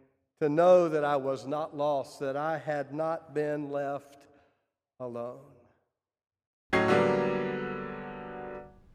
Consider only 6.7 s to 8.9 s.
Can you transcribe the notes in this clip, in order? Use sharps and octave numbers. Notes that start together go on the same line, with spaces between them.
A2 F#3 C#4 D#5 G#6 C7
D3 F#3 G3 A#3 B3